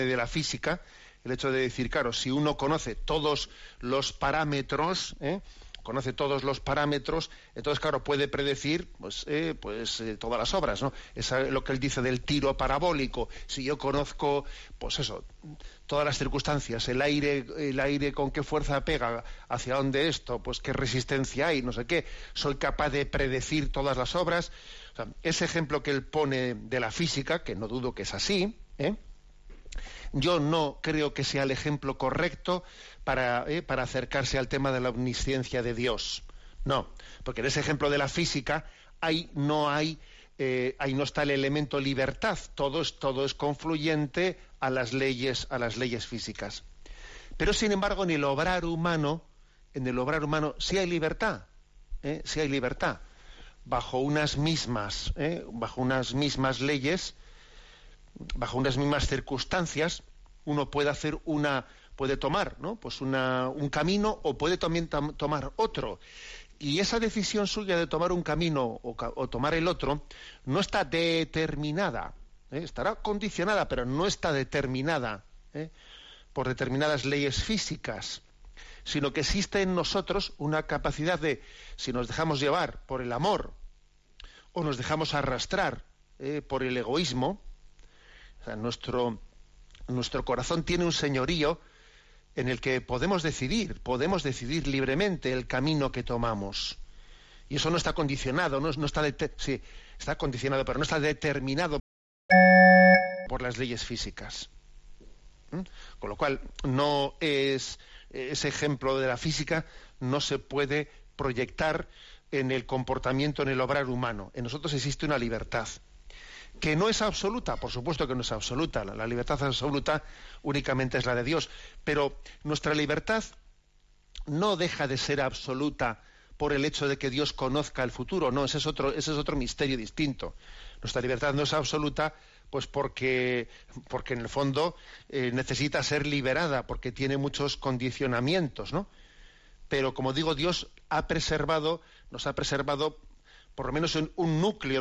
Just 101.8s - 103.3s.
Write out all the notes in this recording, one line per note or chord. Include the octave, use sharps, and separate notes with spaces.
F#3 C#5 F#5 A6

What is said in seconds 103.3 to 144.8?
por las leyes físicas. ¿Mm? Con lo cual, no es ese ejemplo de la física no se puede proyectar en el comportamiento, en el obrar humano. En nosotros existe una libertad que no es absoluta, por supuesto que no es absoluta, la, libertad absoluta únicamente es la de Dios, pero nuestra libertad no deja de ser absoluta por el hecho de que Dios conozca el futuro, no, ese es otro, ese es otro misterio distinto. Nuestra libertad no es absoluta, pues porque, porque en el fondo eh, necesita ser liberada, porque tiene muchos condicionamientos, ¿no? Pero como digo, Dios ha preservado, nos ha preservado por lo menos en un núcleo